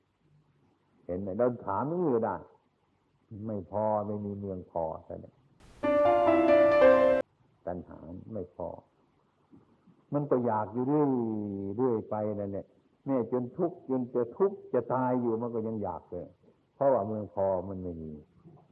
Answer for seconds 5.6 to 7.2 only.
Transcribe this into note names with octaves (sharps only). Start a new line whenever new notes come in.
D4 D5
F4 F5
E4 E5
D4 D5
D5
C4 C5